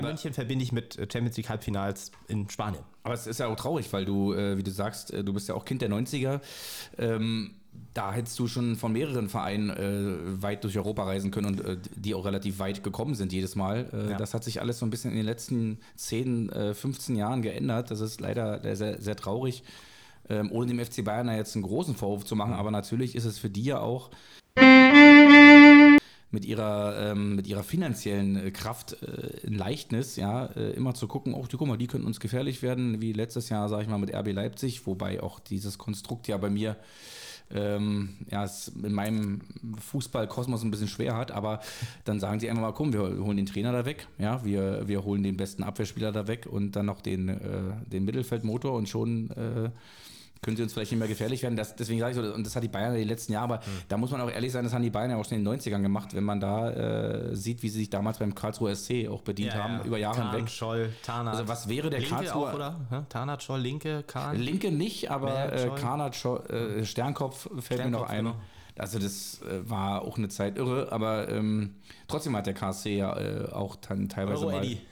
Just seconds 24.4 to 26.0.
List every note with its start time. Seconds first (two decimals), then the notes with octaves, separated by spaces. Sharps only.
24.58 C4
24.92 D4
25.27 D4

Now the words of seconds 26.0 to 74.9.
mit ihrer, ähm, mit ihrer finanziellen äh, Kraft äh, ein Leichtnis, ja, äh, immer zu gucken, oh, die, guck mal, die könnten uns gefährlich werden, wie letztes Jahr, sage ich mal, mit RB Leipzig, wobei auch dieses Konstrukt ja bei mir ähm, ja, es in meinem Fußballkosmos ein bisschen schwer hat, aber dann sagen sie einfach mal, komm, wir holen den Trainer da weg, ja, wir, wir holen den besten Abwehrspieler da weg und dann noch den, äh, den Mittelfeldmotor und schon äh, können sie uns vielleicht nicht mehr gefährlich werden. Das, deswegen sage ich so, und das hat die Bayern in den letzten Jahren, aber da muss man auch ehrlich sein, das haben die Bayern ja auch schon in den 90ern gemacht, wenn man da äh, sieht, wie sie sich damals beim Karlsruher SC auch bedient haben, über Jahre Kahn, hinweg. Scholl, Tarnath. Also was wäre der Linke Karlsruher- auch, oder? Ja, Tarnath, Scholl, Linke, Kahn. Linke nicht, aber Bernd, äh, Scholl. Karnat, Scho- äh, Sternkopf fällt mir noch Sternkopf, ein. genau. Also das äh, war auch eine Zeit irre, aber ähm, trotzdem hat der KSC ja äh, auch dann teilweise Euro mal Eddy.